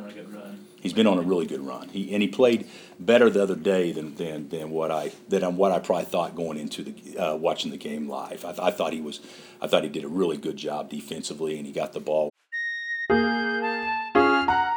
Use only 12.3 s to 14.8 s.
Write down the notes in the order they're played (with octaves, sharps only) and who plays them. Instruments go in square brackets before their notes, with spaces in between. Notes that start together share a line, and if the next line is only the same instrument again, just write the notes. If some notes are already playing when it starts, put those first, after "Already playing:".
[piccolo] A#6
[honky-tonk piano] A#3 G#4 [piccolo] G6
[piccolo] A5
[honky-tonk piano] C#4 F4 G#4 [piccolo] F6
[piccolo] F#5 [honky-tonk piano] A#5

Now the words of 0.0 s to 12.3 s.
on a good run. He's been on a really good run. He and he played better the other day than than, than what I than what I probably thought going into the uh, watching the game live. I, I thought he was, I thought he did a really good job defensively, and he got the ball